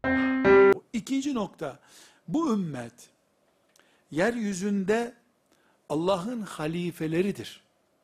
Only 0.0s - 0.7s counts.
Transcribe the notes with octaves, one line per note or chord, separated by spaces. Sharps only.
C4
G3